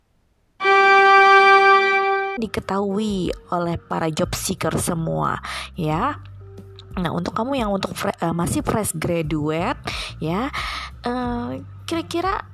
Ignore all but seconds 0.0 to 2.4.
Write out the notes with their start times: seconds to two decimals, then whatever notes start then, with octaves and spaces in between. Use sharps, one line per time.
0.62 G4 D6